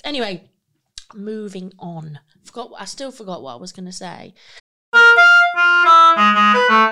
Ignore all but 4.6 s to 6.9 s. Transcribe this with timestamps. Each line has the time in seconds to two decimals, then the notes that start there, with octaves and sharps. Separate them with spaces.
4.94 A#4
5.17 F5
5.56 F4
5.85 E4
6.17 G#3
6.35 G#3
6.54 B4
6.69 A3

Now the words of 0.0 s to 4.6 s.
Anyway, moving on. Forgot. I still forgot what I was going to say,